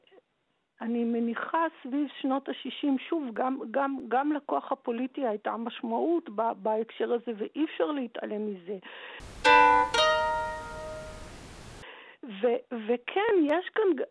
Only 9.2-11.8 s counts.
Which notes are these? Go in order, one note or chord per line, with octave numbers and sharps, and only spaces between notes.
C4 D4 B4
A#4 D#5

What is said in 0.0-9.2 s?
אני מניחה סביב שנות ה-60, שוב, גם, גם, גם לכוח הפוליטי הייתה משמעות בהקשר הזה, ואי אפשר להתעלם מזה.